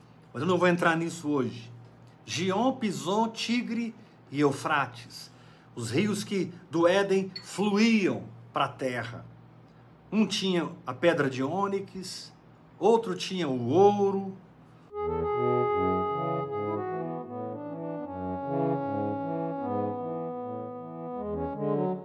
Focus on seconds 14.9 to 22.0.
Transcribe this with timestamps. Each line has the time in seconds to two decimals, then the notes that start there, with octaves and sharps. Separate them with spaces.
14.92 E2 G#4
15.06 A4
15.20 G#4
15.31 B2
15.69 F#2
16.08 C#3 E3
16.47 G#2 G#4
16.67 E4
16.74 F#4
16.87 E3
16.93 A3
16.99 B3
17.20 A3
17.25 A2 B3
17.51 D4
17.64 E3 C#4
17.77 D4
17.97 B3
18.03 F#2 C#4
18.42 C#3 E3
18.81 G#2
19.20 E3
19.58 G#2 B3
19.97 E3
20.36 A2
20.75 E3
21.13 E2 G#3
21.33 C#4
21.53 D3 G#3
21.72 F#3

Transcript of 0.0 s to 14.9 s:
mas eu não vou entrar nisso hoje. Gion, Pison, Tigre e Eufrates, os rios que do Éden fluíam para a terra. Um tinha a pedra de ônix, outro tinha o ouro,